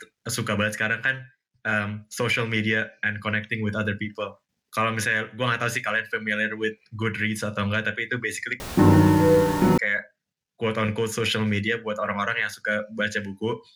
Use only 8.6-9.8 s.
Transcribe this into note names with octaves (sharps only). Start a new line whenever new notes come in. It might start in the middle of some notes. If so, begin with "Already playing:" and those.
G2 D#3 F#3
B4
F#3